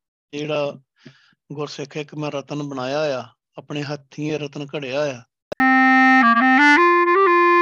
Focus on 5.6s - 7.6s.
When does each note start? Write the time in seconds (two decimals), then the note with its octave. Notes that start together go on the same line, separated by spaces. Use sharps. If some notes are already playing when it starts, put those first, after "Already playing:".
Already playing: C4
6.22 A#3
6.35 A#3
6.41 C4
6.59 D4
6.77 F4
7.05 F4
7.16 G4
7.27 F4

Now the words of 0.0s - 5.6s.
ਜਿਹੜਾ ਗੁਰਸਿੱਖ ਇੱਕ ਮੈਂ ਰਤਨ ਬਣਾਇਆ ਆ, ਆਪਣੇ ਹੱਥੀਂ ਇਹ ਰਤਨ ਘੜਿਆ ਆ,